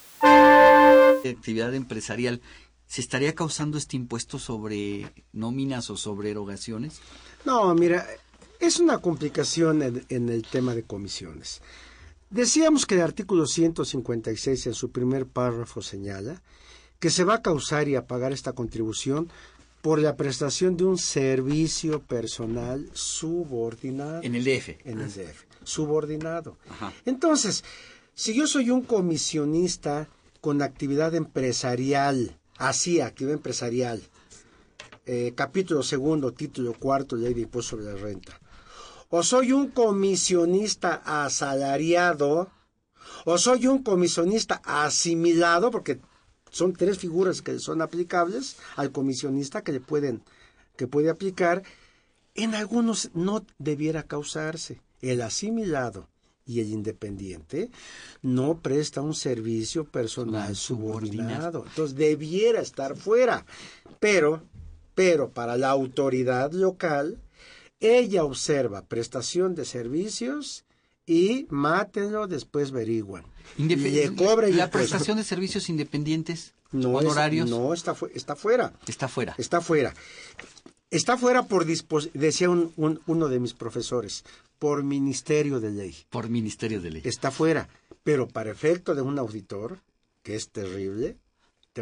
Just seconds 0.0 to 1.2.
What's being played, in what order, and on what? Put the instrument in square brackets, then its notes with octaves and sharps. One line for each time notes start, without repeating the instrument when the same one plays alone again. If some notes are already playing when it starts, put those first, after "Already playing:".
[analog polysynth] D4 C5 [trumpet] A5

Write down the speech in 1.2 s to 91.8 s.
de actividad empresarial, ¿se estaría causando este impuesto sobre nóminas o sobre erogaciones? No, mira, es una complicación en, en el tema de comisiones. Decíamos que el artículo 156 en su primer párrafo señala que se va a causar y a pagar esta contribución por la prestación de un servicio personal subordinado. En el DF. En el DF. Subordinado. Ajá. Entonces, si yo soy un comisionista con actividad empresarial, así, actividad empresarial, eh, capítulo segundo, título cuarto, ley de impuesto sobre la renta, o soy un comisionista asalariado, o soy un comisionista asimilado, porque son tres figuras que son aplicables al comisionista que le pueden, que puede aplicar, en algunos no debiera causarse. El asimilado y el independiente no presta un servicio personal subordinado. Entonces debiera estar fuera. Pero, pero para la autoridad local, ella observa prestación de servicios y mátenlo, después averiguan. Le cobra la prestación de servicios independientes, no es- honorarios, no está, fu- está fuera. está fuera. Está fuera. Está fuera por dispos- decía un- un- uno de mis profesores, por ministerio de ley. Por Ministerio de Ley. Está fuera. Pero para efecto de un auditor, que es terrible, te